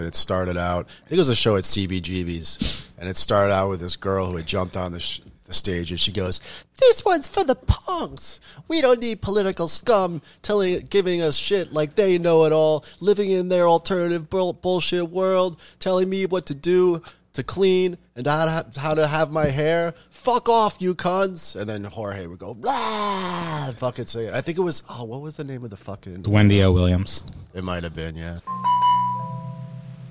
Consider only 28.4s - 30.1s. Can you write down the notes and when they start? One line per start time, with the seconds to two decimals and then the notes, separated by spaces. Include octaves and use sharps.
28.47 B2 F#3 C6
28.64 B5
28.82 B2 F#3 B5
29.15 C3 E3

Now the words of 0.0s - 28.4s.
And it started out, I think it was a show at CBGB's, and it started out with this girl who had jumped on the, sh- the stage and she goes, This one's for the punks. We don't need political scum telling, giving us shit like they know it all, living in their alternative bull- bullshit world, telling me what to do to clean and how to, ha- how to have my hair. Fuck off, you cons. And then Jorge would go, and fucking say it. I think it was, oh, what was the name of the fucking. Wendy O. Williams, It might have been, yeah.